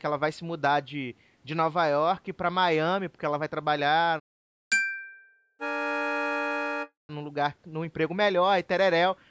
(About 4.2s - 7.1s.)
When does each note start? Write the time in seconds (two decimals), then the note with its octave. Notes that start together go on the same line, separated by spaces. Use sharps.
4.72 G6 D7
5.61 D4 A#4 G#5